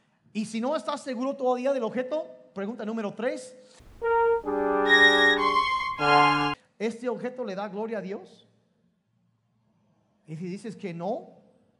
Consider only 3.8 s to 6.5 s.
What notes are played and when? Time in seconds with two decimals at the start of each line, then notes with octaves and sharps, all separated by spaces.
4.02 A#4
4.45 G3 D4 G#4
4.87 G#6 A#6
5.40 C6 C#6
5.99 D3 G#5 C6 F6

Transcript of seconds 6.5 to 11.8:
¿este objeto le da gloria a Dios? Y si dices que no,